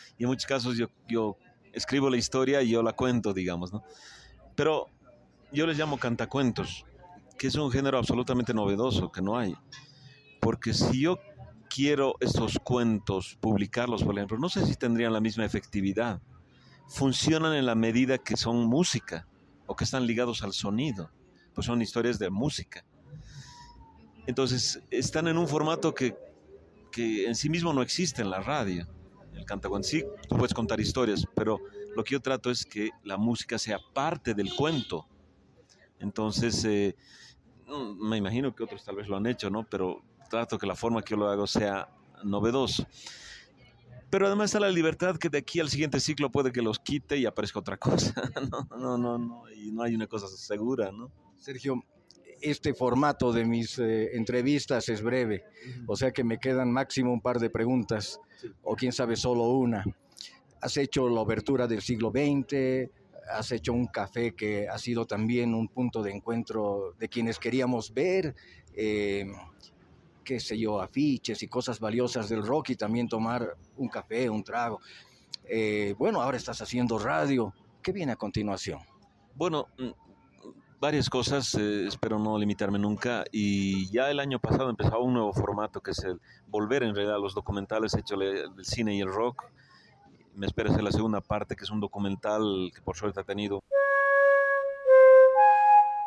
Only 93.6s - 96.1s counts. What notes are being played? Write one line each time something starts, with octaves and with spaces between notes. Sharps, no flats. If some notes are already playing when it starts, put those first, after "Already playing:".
C#5
C5
G#5